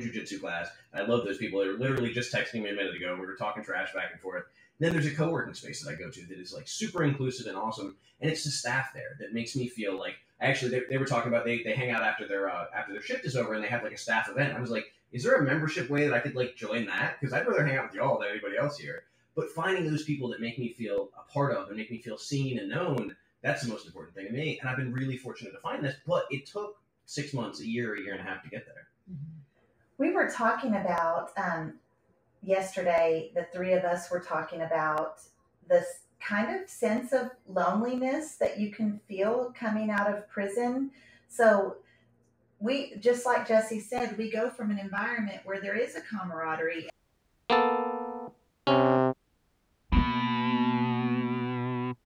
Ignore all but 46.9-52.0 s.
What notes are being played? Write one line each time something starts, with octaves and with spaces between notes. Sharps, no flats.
A#3 B3 A4
C3 C#4
B2 A#3 B3